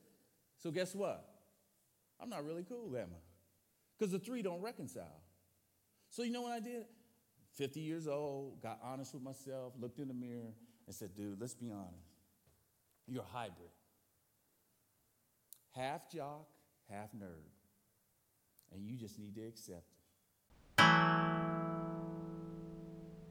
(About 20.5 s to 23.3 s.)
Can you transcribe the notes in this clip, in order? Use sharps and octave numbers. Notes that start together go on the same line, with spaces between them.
E3 F#3 A3 E4